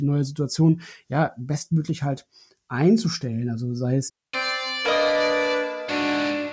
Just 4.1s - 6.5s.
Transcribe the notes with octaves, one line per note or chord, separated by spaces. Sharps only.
C4 D5
A#3 D4 B4 D#5
G#2 D3 D4 F#4